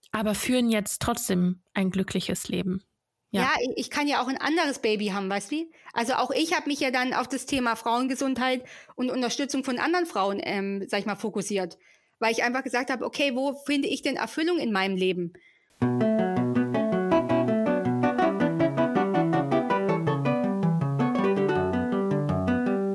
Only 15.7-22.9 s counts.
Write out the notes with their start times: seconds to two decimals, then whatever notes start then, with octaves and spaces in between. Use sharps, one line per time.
15.82 B2
16.01 A3
16.19 F#3
16.36 B2
16.55 B2 B3
16.74 A3 C#4
16.92 F#3
17.11 B2 C#4 E4
17.29 B2 C#4 E4
17.48 A3
17.66 F#3 B3 D4
17.85 B2
18.03 B3 D4 F#4
18.18 F#4
18.22 G3 C#4 E4
18.40 E3 B3 D4
18.59 C#3 C#4 E4
18.77 B3 C#4 E4
18.95 G3 D4 F#4
19.14 E3 D4 F#4
19.33 C#3 D4 F#4
19.51 B3 E4 G4
19.70 G3 G4 B4
19.88 E3 A4 C#5
20.07 C#3 A4 C#5
20.25 B3 B4 D5
20.44 G3
20.63 E3
20.81 C#3
20.99 B3 A4 C#5
21.15 G3 C#5
21.24 G4 B4
21.36 D3 G4
21.49 F#4 A4
21.55 F#2
21.73 B3
21.92 G3
22.11 D3
22.29 F#2
22.48 B3
22.66 G3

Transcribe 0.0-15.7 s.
aber führen jetzt trotzdem ein glückliches Leben. Ja. ja, ich kann ja auch ein anderes Baby haben, weißt du? Also auch ich habe mich ja dann auf das Thema Frauengesundheit und Unterstützung von anderen Frauen, ähm, sag ich mal, fokussiert, weil ich einfach gesagt habe, okay, wo finde ich denn Erfüllung in meinem Leben?